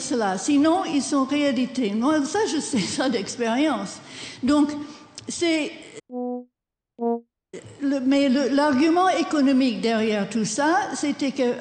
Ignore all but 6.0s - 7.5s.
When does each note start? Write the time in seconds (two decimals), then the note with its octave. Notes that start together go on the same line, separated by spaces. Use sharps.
6.12 B3
7.00 A#3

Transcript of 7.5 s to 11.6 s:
mais l'argument économique derrière tout ça, c'était que